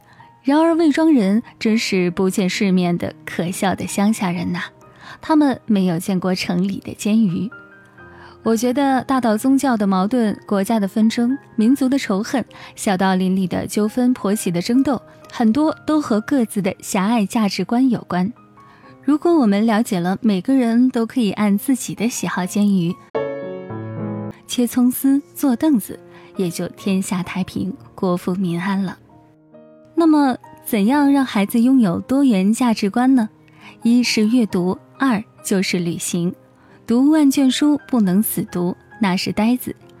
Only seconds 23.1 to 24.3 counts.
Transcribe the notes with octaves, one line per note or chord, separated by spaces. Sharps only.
C#3 A4 C#5
F#3
A2
E3 G#3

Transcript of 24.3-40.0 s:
切葱丝、坐凳子，也就天下太平、国富民安了。那么，怎样让孩子拥有多元价值观呢？一是阅读，二就是旅行。读万卷书不能死读。那是呆子，